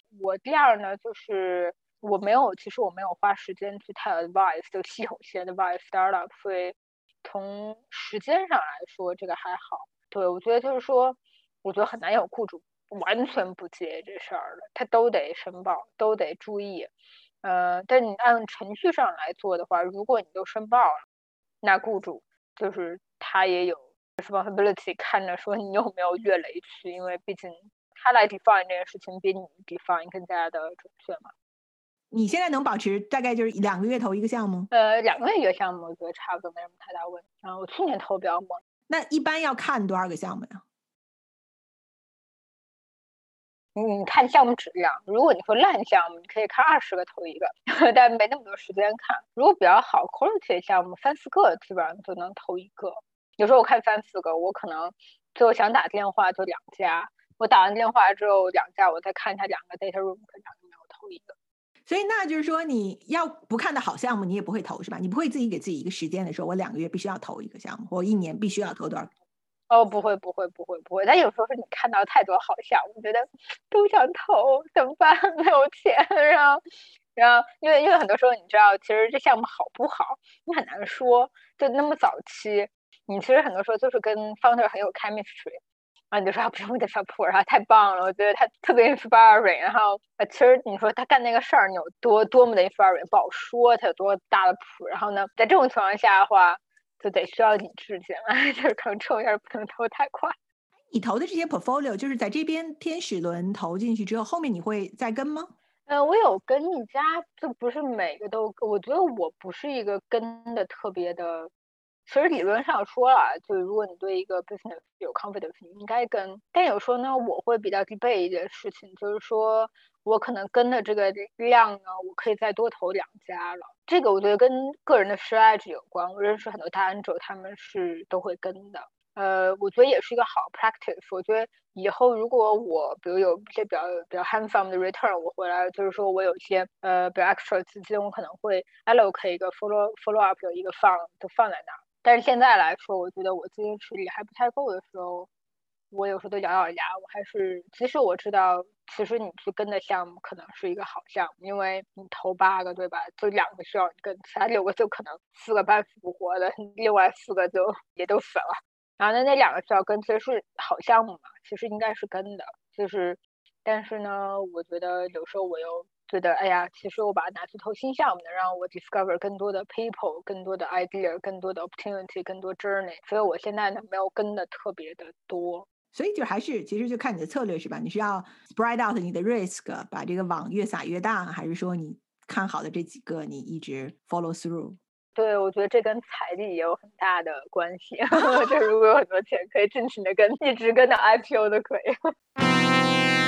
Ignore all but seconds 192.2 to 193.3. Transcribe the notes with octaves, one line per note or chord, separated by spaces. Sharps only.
C3 F3 B3 C4 D#4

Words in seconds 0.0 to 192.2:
我第二呢，就是我没有，其实我没有花时间去太 advice，就系统性 advice startup，所以 从时间上来说，这个还好。对我觉得就是说，我觉得很难有雇主完全不接这事儿的，他都得申报，都得注意。呃，但你按程序上来做的话，如果你都申报了，那雇主就是他也有 responsibility 看着说你有没有越雷区，因为毕竟 他来 define 这件事情比你 define 更加的准确嘛。你现在能保持大概就是两个月投一个项目？呃，两个月一个项目，我觉得差不多没什么太大问题。啊，我去年投比较猛。那一般要看多少个项目呀？你看项目质量，如果你说烂项目，你可以看二十个投一个，但没那么多时间看。如果比较好 quality 项目，三四个基本上就能投一个。有时候我看三四个，我可能最后想打电话就两家，我打完电话之后两家，我再看一下两个 data room，可能没有投一个。所以那就是说，你要不看的好项目，你也不会投是吧？你不会自己给自己一个时间的说，我两个月必须要投一个项目，我一年必须要投多少？哦，不会，不会，不会，不会。但有时候是你看到太多好项目，觉得都想投，怎么办？没有钱，然后，然后，因为因为很多时候你知道，其实这项目好不好，你很难说。就那么早期，你其实很多时候就是跟 founder 很有 chemistry，啊，你就说不用的小普，然后太棒了，我觉得他特别 inspiring。然后，其实你说他干那个事儿，你有多多么的 inspiring，不好说他有多大的谱。然后呢，在这种情况下的话。就得需要理智进来， 就是可能抽一下不能投太快。你投的这些 portfolio 就是在这边天使轮投进去之后，后面你会再跟吗？呃，我有跟一家，就不是每个都。我觉得我不是一个跟的特别的。其实理论上说了，就是如果你对一个 business 有 confidence，你应该跟。但有时候呢，我会比较 debate 一件事情，就是说。我可能跟的这个量呢，我可以再多投两家了。这个我觉得跟 个人的 strategy 有关。我认识很多大 angel，他们是都会跟的。呃，我觉得也是一个好 practice。我觉得以后如果我比如有一些比较比较 handsome 的 return，我回来就是说我有一些呃比较 extra 资金，我可能会 allocate 一个 follow follow up 有一个放就放在那儿。但是现在来说，我觉得我资金实力还不太够的时候。我有时候都咬咬牙，我还是即使我知道，其实你去跟的项目可能是一个好项目，因为你投八个对吧？就两个需要你跟，其他六个就可能四个半死不活的，另外四个就也都死了。然后那那两个需要跟，其实是好项目嘛，其实应该是跟的。就是，但是呢，我觉得有时候我又觉得，哎呀，其实我把它拿去投新项目，能让我 discover 更多的 people，更多的 idea，更多的 opportunity，更多 journey。所以我现在呢，没有跟的特别的多。所以就还是，其实就看你的策略是吧？你是要 spread out 你的 risk，把这个网越撒越大，还是说你看好的这几个你一直 follow through？对，我觉得这跟财力也有很大的关系。就如果有很多钱，可以尽情的跟，一直跟到 IPO 都可以。